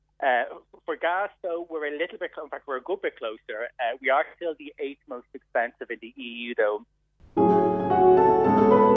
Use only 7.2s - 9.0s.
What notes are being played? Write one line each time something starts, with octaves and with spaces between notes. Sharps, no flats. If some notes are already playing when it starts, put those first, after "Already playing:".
A2 F#3 C#4 G#4 G#5
G#5
F#4 F#5
A4 A5
B2 G#3 C#4 A4 A5
A4 A5
B4 B5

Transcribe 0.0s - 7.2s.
Uh, for gas, though, we're a little bit, in fact, we're a good bit closer. Uh, we are still the eighth most expensive in the EU, though,